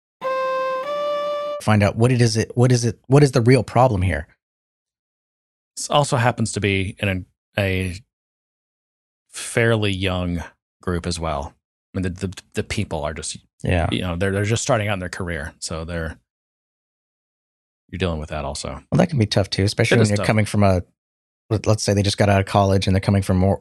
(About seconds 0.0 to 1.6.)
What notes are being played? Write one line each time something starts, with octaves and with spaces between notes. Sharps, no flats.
C5
D5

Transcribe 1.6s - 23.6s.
find out what it is. It what is it? What is the real problem here? This also happens to be in a, a fairly young group as well. I mean, the, the the people are just Yeah, you know they're they're just starting out in their career, so they're you're dealing with that also. well, that can be tough too, especially It when you're tough. coming from a let- let's say they just got out of college and they're coming from a more